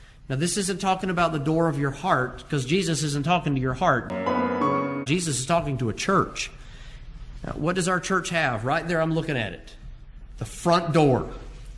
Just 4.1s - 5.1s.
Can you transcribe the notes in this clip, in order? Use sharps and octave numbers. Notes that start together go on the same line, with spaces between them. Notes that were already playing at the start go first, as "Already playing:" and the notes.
Already playing: F#2 A#3
B3 B5
C#3 C#6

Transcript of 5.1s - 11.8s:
Jesus is talking to a church. Now, what does our church have? Right there, I'm looking at it. The front door.